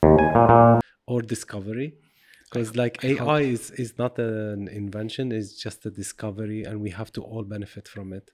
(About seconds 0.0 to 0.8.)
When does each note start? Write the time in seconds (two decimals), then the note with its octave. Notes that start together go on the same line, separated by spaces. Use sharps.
0.03 D#2
0.19 G#5
0.35 A#2
0.49 A#2